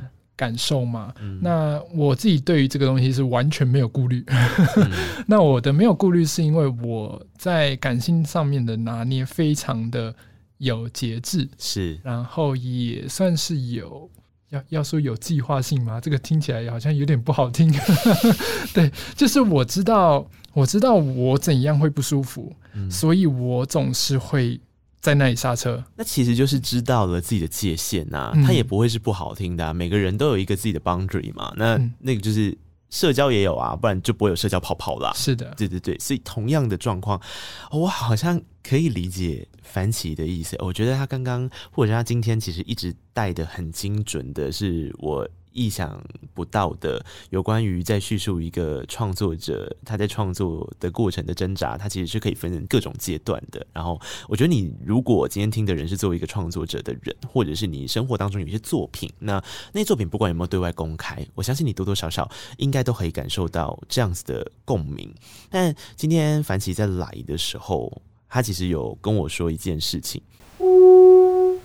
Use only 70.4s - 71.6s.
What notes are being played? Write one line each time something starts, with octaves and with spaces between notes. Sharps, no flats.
F#4